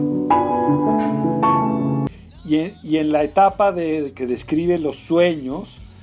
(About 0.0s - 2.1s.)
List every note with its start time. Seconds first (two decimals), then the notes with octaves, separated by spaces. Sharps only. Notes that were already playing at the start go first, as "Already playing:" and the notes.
Already playing: D3 B3
0.12 F#3
0.30 D4 G#5 B5
0.49 B3
0.68 D3
0.86 A3
1.06 C#3
1.24 E3
1.43 C#3 A5 C#6
1.62 A3
1.81 C#3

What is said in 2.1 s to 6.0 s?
Y en, la etapa de, que describe los sueños,